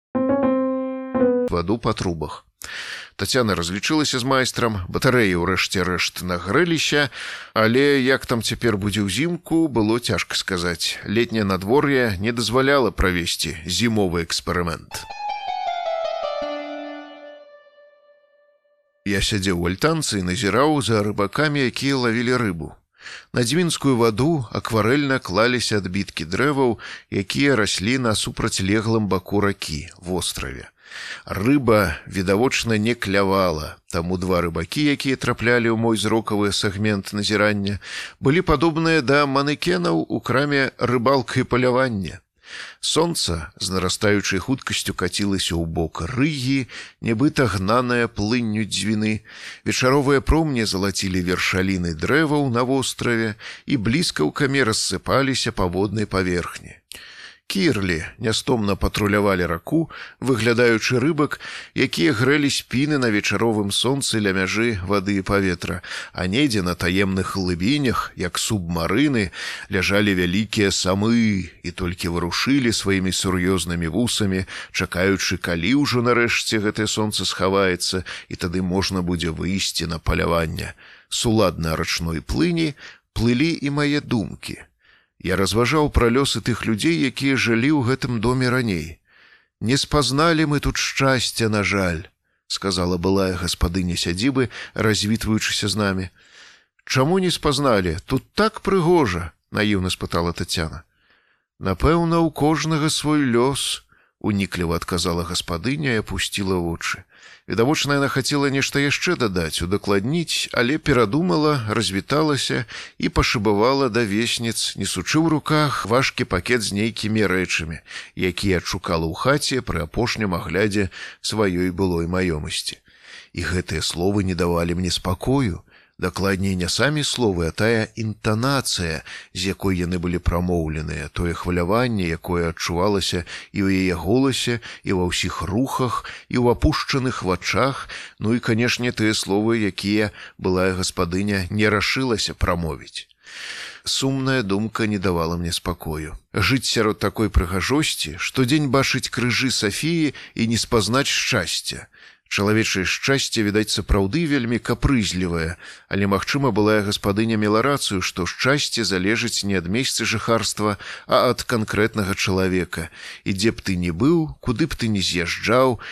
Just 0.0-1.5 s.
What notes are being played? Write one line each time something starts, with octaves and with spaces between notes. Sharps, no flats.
C4
C#4
C4
C4
B3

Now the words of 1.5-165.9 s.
ваду па трубах. Тацяна разлічылася з майстрам, батарэі ўрэшце рэшт нагрэліся, але як там цяпер будзе ўзімку, было цяжка сказаць. Летняе надвор'е не дазваляла правесці зімовы эксперымент. Я сядзеў у альтанцы і назіраў за рыбакамі, якія лавілі рыбу. На дзвінскую ваду акварэльна клаліся адбіткі дрэваў, якія раслі на супрацьлеглым баку ракі востраве. Рыба відавочна не клявала, таму два рыбакі, якія траплялі ў мой зрокавы сегмент назірання, былі падобныя да манекенаў у краме рыбалка і палявання. Сонца з нарастаючай хуткасцю кацілася ў бок рыгі, нібыта гнаная плынню дзвіны. Вечаровыя промні залацілі вершаліны дрэваў на востраве і бліскаўкамі рассыпаліся па воднай паверхні. Кірлі нястомна патрулявалі раку, выглядаючы рыбак, якія грэлі спіны на вечаровым сонцы ля мяжы вады і паветра, а недзе на таемных глыбінях, як субмарыны, ляжалі вялікія самы і толькі вырушылі сваімі сур'ёзнымі вусамі, чакаючы, калі ўжо нарэшце гэтае сонца схаваецца і тады можна будзе выйсці на паляванне. Суладна рачной плыні плылі і мае думкі. Я разважаў пра лёсы тых людзей, якія жылі ў гэтым доме раней. Не спазналі мы тут шчасця, на жаль, сказала былая гаспадыня сядзібы, развітваючыся з намі. Чаму не спазналі, тут так прыгожа, наіўна спытала Тацяна. Напэўна, у кожнага свой лёс, унікліва адказала гаспадыня і опусціла вочы. Відавочна, яна хацела нешта яшчэ дадаць, удакладніць, але перадумала, развіталася і пашыбавала да весніц, несучы ў руках важкі пакет з нейкімі рэчамі, якія адшукала ў хаце пры апошнім аглядзе сваёй былой маёмасці. І гэтыя словы не давалі мне спакою, дакладней не самі словы, а тая інтанацыя, з якой яны былі прамоўленыя, тое хваляванне, якое адчувалася і ў яе голасе і ва ўсіх рухах і ў апушчаных вачах, ну і канешне тыя словы, якія былая гаспадыня не рашылася прамовіць. Сумная думка не давала мне спакою. Жыць сярод такой прыгажосці, штодзень бачыць крыжы Сафіі і не спазнаць шчасця. Чалавечае шчасце, відаць, сапраўды вельмі капрызлівае, але магчыма былая гаспадыня мела рацыю, што шчасце залежыць не ад месца жыхарства, а ад канкрэтнага чалавека. І дзе б ты не быў, куды б ты не з'язджаў,